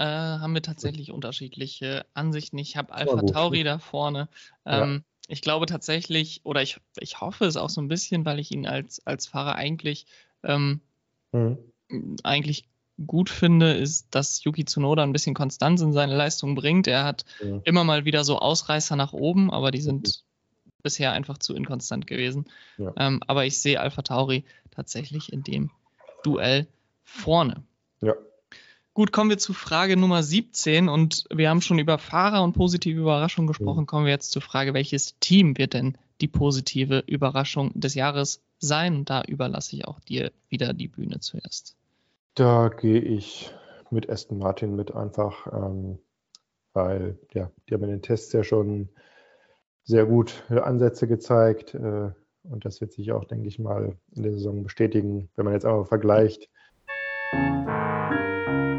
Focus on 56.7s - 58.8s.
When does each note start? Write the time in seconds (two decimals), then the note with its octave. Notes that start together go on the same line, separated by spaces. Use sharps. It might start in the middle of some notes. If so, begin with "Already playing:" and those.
56.88 C#5 A5
57.33 E2 C#3
57.66 G#2 B2 D#3 A3
58.10 G2 A#4 G#6
58.46 C#2